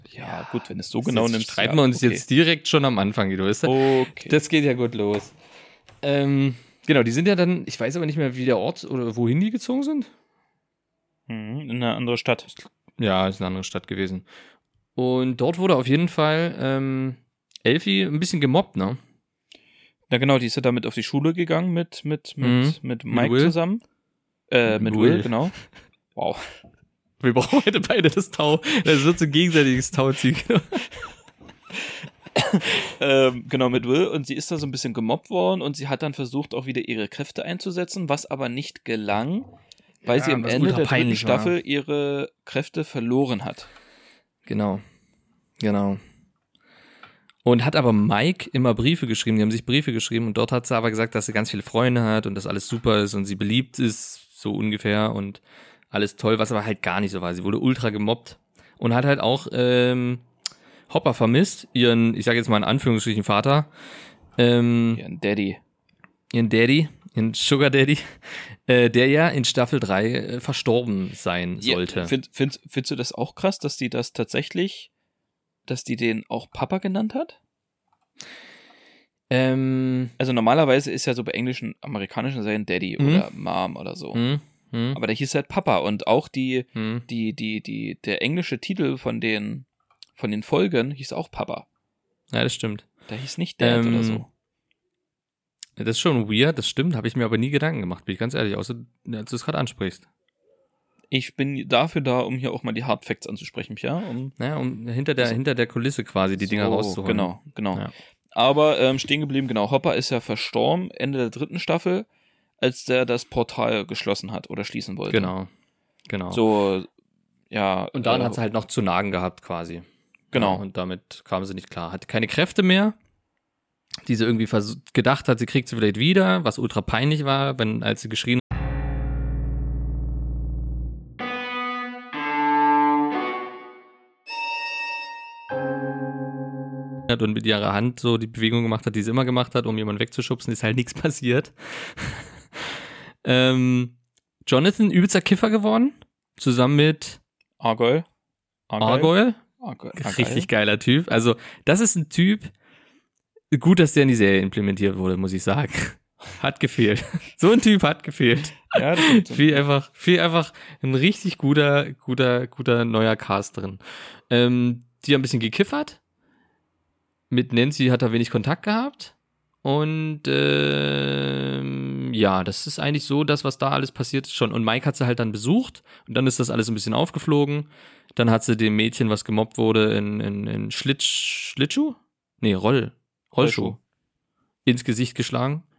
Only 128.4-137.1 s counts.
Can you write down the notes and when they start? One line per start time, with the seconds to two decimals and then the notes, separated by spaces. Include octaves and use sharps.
128.51 A#1 C#3
131.20 B3
132.14 D3
133.13 B3 F#4
134.27 A#5 E7
135.49 C#3 C4 C5 G#5 G6